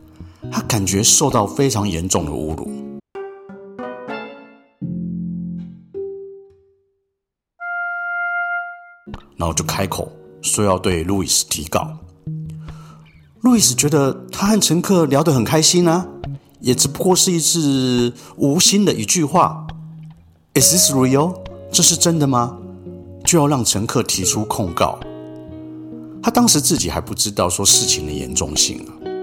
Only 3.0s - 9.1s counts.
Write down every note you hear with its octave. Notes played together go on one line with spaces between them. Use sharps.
G4
G3
B3 D#5
A3 C#4 A4 F5 A5
F1
G4
F5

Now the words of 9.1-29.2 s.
然后就开口说要对路易斯提告。路易斯觉得他和乘客聊得很开心啊，也只不过是一次无心的一句话。Is this real？这是真的吗？就要让乘客提出控告。他当时自己还不知道说事情的严重性啊，